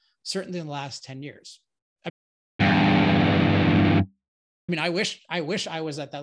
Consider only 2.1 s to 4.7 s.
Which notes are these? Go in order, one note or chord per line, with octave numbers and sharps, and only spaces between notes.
E2 G2